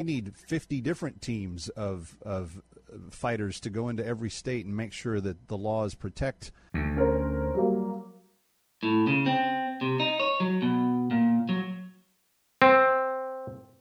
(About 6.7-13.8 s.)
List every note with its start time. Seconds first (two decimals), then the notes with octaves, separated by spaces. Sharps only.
6.74 D2
6.96 C#4 A#4 C5
7.54 F#3 G3 A#3
8.83 A2
9.07 C#3
9.26 C4
9.81 C3
10.00 D#4
10.20 C#5
10.40 F#3
10.62 B2
11.11 A#2
11.49 F#3
12.62 C4